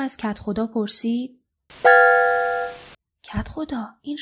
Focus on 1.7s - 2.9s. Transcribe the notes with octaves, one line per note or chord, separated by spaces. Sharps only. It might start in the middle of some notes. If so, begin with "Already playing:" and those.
B4 F5 G5 F6 G#6 A6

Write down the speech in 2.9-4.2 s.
کت خدا این